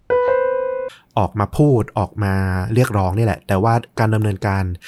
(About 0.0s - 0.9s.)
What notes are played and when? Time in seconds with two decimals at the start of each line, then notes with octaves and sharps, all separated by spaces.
0.10 B4
0.28 C5